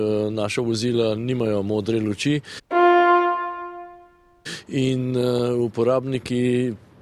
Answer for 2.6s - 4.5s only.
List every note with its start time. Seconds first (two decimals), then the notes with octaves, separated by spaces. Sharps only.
2.72 F4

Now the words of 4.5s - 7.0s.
in uh, uporabniki